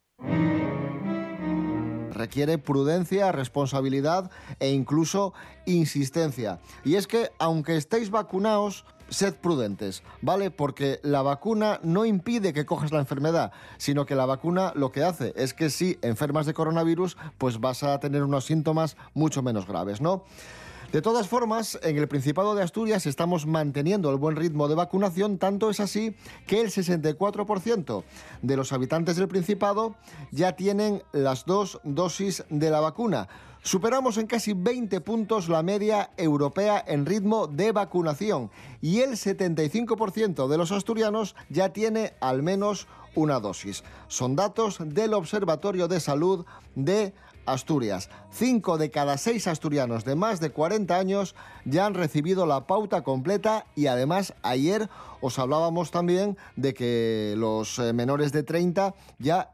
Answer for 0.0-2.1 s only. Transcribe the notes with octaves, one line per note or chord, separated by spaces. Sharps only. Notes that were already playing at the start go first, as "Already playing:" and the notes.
F#2 A2 C3 E3 D4 D#4
C#3
G3 E4
D2 F3 D#4
A#2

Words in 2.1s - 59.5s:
Requiere prudencia, responsabilidad e incluso insistencia. Y es que, aunque estéis vacunados, sed prudentes, ¿vale? Porque la vacuna no impide que cojas la enfermedad, sino que la vacuna lo que hace es que si enfermas de coronavirus, pues vas a tener unos síntomas mucho menos graves, ¿no? De todas formas, en el Principado de Asturias estamos manteniendo el buen ritmo de vacunación, tanto es así que el 64% de los habitantes del Principado ya tienen las dos dosis de la vacuna. Superamos en casi 20 puntos la media europea en ritmo de vacunación y el 75% de los asturianos ya tiene al menos una dosis. Son datos del Observatorio de Salud de Asturias. Cinco de cada seis asturianos de más de 40 años ya han recibido la pauta completa y además ayer os hablábamos también de que los eh, menores de 30 ya